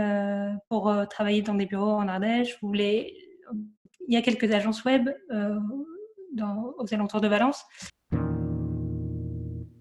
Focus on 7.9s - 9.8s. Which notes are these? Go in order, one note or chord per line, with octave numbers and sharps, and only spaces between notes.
E2 A#2 D#3 C#4